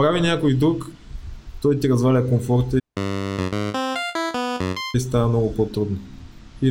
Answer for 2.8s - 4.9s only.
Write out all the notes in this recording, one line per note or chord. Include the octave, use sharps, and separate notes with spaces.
G2
F#2
G#2
C4
F5
E4
B3
F#2
C6